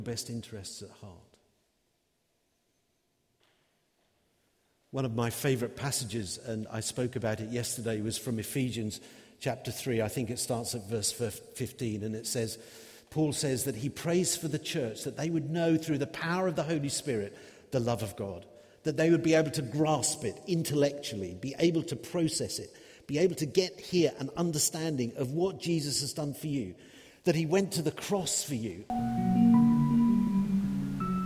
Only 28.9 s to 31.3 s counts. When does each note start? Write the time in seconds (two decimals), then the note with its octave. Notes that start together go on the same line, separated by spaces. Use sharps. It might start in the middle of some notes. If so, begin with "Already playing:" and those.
Already playing: A#3 F#5
28.99 B2
29.17 F#3
29.36 A#3
29.54 D3 B5
29.72 D3
29.91 A#3
30.08 G3
30.27 G3
30.45 G3
30.64 C#3
30.82 C#3
31.00 F#3 E6